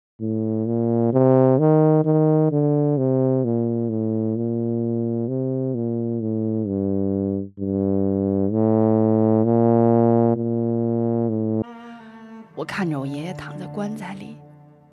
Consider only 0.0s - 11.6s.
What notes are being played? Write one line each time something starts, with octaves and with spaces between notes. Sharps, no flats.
A2
A#2
C3
D#3
D#3
D3
C3
A#2
A2
A#2
C3
A#2
A2
G2
G2
A2
A#2
A#2
A2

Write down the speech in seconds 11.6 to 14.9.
我看着我爷爷躺在棺材里，